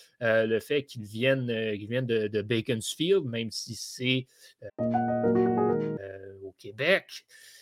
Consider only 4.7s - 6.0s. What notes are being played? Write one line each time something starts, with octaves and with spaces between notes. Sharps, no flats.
A#2 A#3 D#5
F#5
D#5
A#2 F#3 A#3 A#4
F#4
F#4
G#4
D#3 G#3 A#4